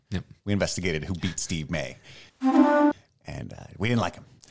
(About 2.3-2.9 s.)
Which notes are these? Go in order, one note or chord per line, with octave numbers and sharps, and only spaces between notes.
C4
E4
D4